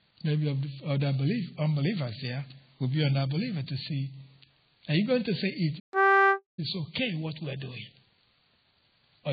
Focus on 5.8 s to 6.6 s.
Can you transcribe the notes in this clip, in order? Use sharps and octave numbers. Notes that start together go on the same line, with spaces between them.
G4